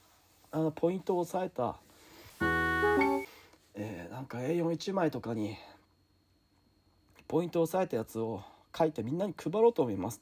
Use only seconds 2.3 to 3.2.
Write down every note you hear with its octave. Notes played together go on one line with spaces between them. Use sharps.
E2 F#4
G#4
C#4 G4 A5 C#7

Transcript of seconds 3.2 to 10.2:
えー、なんか A41 枚とかに ポイントを押さえたやつを書いてみんなに配ろうと思います。